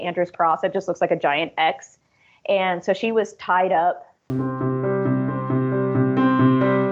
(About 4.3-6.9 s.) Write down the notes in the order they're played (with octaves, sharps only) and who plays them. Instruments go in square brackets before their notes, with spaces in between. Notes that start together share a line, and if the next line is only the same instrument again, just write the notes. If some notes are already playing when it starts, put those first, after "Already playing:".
Already playing: [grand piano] C3
C4
C3
G3
C3
C4
C3
G3
C3
C4
C3
G3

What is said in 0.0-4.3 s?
Andrew's cross it just looks like a giant X and so she was tied up